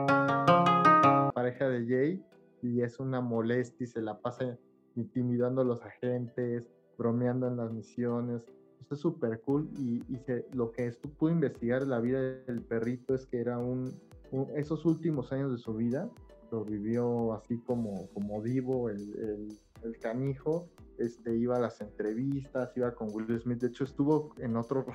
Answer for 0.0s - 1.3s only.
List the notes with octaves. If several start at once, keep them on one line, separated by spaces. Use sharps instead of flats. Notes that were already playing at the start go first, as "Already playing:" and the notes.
Already playing: C#3
C#4
A#3
F3
G#4
D#4
C#3